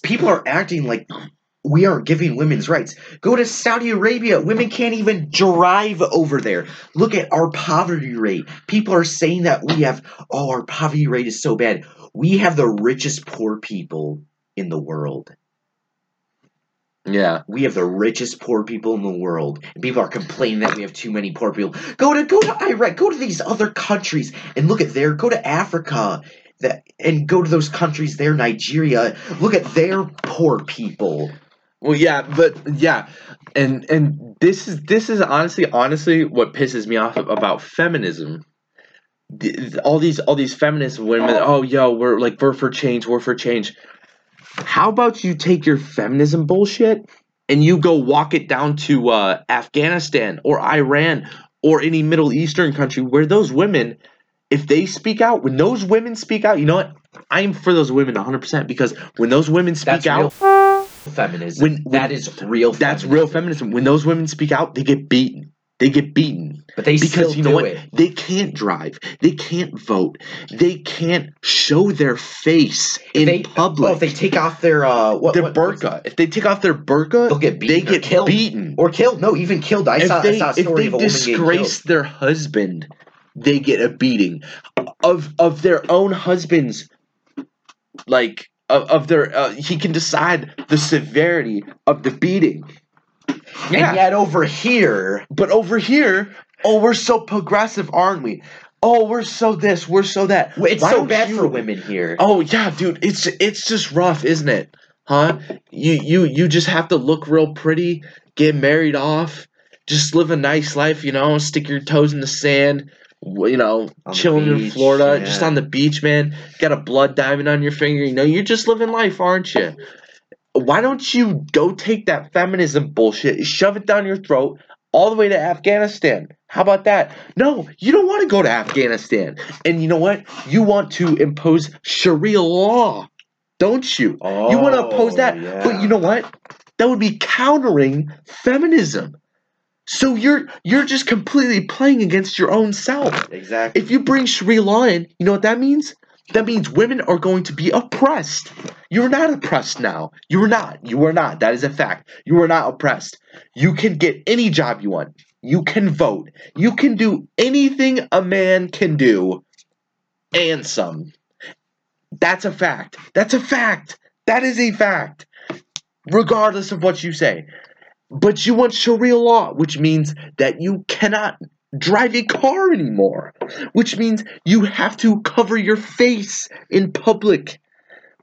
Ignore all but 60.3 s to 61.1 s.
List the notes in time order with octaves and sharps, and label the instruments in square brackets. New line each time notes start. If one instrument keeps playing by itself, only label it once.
[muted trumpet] G4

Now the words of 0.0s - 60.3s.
People are acting like we aren't giving women's rights. Go to Saudi Arabia. Women can't even drive over there. Look at our poverty rate. People are saying that we have, oh, our poverty rate is so bad. We have the richest poor people in the world. yeah. We have the richest poor people in the world, and people are complaining that we have too many poor people. Go to go to Iraq, go to these other countries, and look at their. Go to Africa, that and go to those countries there, Nigeria. Look at their poor people. Well, yeah, but yeah, and and this is this is honestly honestly what pisses me off about feminism. The- All these all these feminist women, oh yo, we're like we're for change, we're for change. How about you take your feminism bullshit and you go walk it down to uh, Afghanistan or Iran or any Middle Eastern country where those women, if they speak out, when those women speak out, you know what? I am for those women 100% because when those women speak out That's out, real